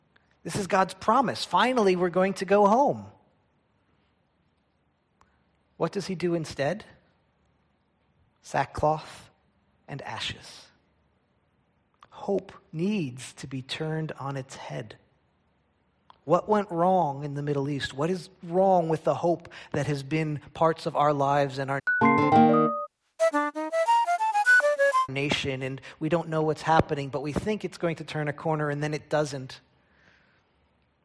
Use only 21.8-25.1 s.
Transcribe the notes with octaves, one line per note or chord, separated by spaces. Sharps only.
F#6
C#3 A#3 A5 C6 C7
D3 C4
D#3 A#3 G5
D5 D#6
E5
D4
D#4
E5
A#5
F5
A5
G#5
F#6
D5
C#5
C6